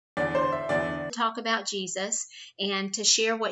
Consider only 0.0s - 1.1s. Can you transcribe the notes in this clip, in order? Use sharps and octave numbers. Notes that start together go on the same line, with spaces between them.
E2 D3 D5
C5
E5
E2 D3 D5